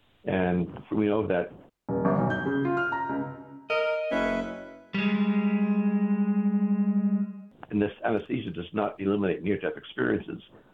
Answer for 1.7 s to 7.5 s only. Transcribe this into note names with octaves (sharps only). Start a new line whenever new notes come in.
D#1
G1
B1
G6
C#3
F4
F6
A#5
C#2
A#4 D#5
F#1 C#4 B4 E5
G3 G#3